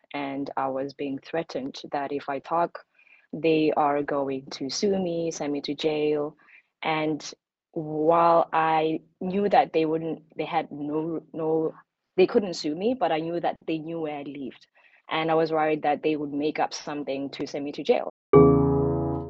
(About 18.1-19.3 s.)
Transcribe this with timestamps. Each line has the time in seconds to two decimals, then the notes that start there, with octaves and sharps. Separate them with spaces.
18.33 E2 C#3 E3 G#4